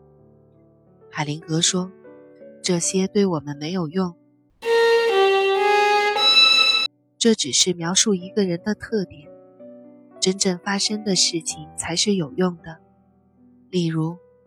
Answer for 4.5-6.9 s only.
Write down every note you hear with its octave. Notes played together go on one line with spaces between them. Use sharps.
A#4
G4
G#4
E6